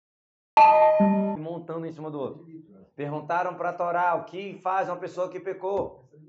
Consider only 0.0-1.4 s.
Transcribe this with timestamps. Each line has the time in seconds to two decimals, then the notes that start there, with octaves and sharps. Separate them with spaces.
0.57 D#5 A5
1.00 G3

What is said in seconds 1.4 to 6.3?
montando em cima do outro. Perguntaram para Torá o que faz uma pessoa que pecou.